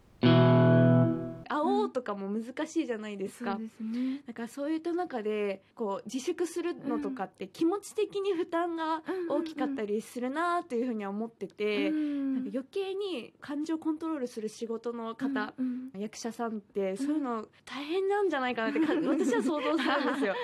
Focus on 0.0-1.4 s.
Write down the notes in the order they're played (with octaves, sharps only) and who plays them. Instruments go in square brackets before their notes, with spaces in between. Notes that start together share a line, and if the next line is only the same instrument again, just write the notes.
[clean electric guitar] B2 E3